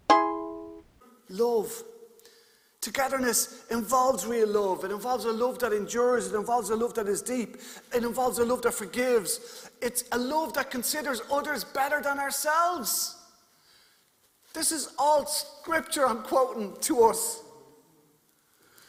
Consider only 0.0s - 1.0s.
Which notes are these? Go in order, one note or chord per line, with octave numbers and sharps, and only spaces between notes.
E4 G#4 C6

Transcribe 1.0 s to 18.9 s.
love. Togetherness involves real love. It involves a love that endures. It involves a love that is deep. It involves a love that forgives. It's a love that considers others better than ourselves. This is all scripture I'm quoting to us.